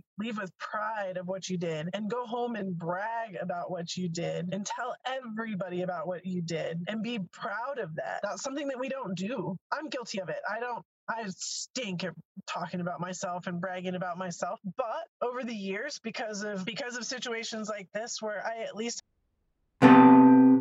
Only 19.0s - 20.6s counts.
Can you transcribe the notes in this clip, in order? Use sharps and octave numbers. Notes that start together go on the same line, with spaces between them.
C3 B3 A4